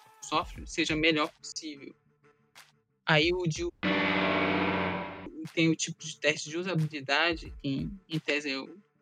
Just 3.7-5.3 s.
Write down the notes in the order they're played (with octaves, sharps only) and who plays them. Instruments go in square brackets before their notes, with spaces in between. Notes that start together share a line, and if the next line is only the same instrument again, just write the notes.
[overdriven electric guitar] F#2 D4